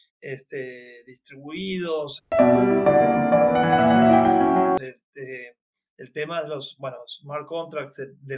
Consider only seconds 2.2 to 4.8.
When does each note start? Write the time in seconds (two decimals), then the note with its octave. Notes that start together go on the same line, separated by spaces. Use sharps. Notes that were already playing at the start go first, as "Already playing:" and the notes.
2.32 E5
2.39 B2 D5
2.55 G3
2.70 E4
2.86 D3 D5
3.01 A#3
3.16 D3
3.32 E3 D5
3.48 B3
3.55 F#5
3.63 E3
3.72 F#5
3.78 A#2 E5
3.90 F#3 F#5
4.02 E5
4.09 E4 G5
4.25 F#3 G5
4.40 C#4
4.56 F#3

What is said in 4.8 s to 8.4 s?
este, el tema de los bueno, smart contracts, de